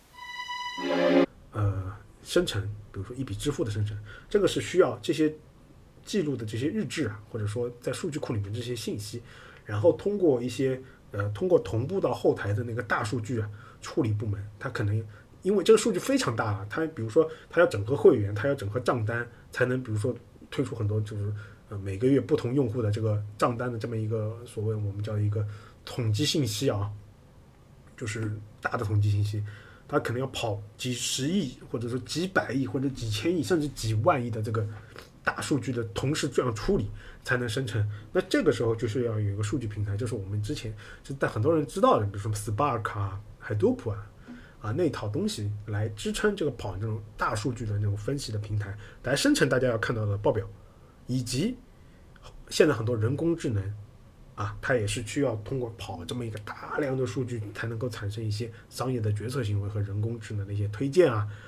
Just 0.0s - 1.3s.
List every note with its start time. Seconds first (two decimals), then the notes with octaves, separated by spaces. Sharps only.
0.11 B5
0.75 F3 C4 C#4 G#4 C5 D5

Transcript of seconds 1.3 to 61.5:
呃生成，比如说一笔支付的生成，这个是需要这些记录的这些日志啊，或者说在数据库里面这些信息，然后通过一些呃通过同步到后台的那个大数据啊处理部门，他可能。因为这个数据非常大啊，它比如说它要整合会员，它要整合账单，才能比如说推出很多就是呃每个月不同用户的这个账单的这么一个所谓我们叫一个统计信息啊，就是大的统计信息，它可能要跑几十亿或者说几百亿或者几千亿甚至几万亿的这个大数据的同时这样处理才能生成。那这个时候就是要有一个数据平台，就是我们之前 就但很多人知道的，比如说 Spark 啊、Hadoop 啊。啊，那套东西来支撑这个跑这种大数据的那种分析的平台，来生成大家要看到的报表，以及现在很多人工智能啊，它也是需要通过跑这么一个大量的数据，才能够产生一些商业的决策行为和人工智能的一些推荐啊，